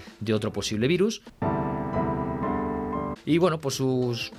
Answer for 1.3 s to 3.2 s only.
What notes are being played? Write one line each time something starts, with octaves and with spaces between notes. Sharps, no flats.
E1 D2 C3 E3 G3 A5
E1 D2 C3 E3 G3 B5
E1 D2 D3 G3 C6
D3 G3 C6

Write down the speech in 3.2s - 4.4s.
y bueno, pues sus